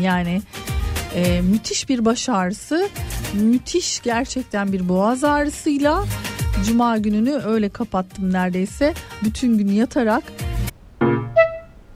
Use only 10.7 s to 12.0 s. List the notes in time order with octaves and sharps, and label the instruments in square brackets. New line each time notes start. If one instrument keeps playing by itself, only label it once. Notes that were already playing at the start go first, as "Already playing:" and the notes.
[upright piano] A#2 C#3
[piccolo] E5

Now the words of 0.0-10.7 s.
Yani e, müthiş bir baş ağrısı müthiş gerçekten bir boğaz ağrısıyla cuma gününü öyle kapattım neredeyse. Bütün gün yatarak